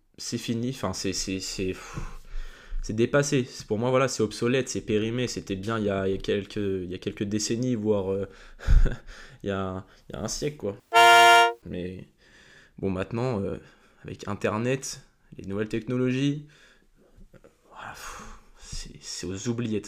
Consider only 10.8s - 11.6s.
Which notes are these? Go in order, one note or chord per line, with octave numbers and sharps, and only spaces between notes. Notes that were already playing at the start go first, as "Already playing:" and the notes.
F4 A#4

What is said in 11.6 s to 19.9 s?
Mais Bon, maintenant, euh, avec Internet, les nouvelles technologies, c'est aux oubliettes.